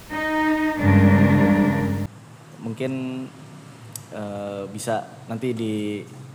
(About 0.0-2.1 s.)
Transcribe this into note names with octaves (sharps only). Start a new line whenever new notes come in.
D#4
E2 G2 C#3 G#3 D4 A#4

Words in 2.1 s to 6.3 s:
Mungkin eh, bisa nanti di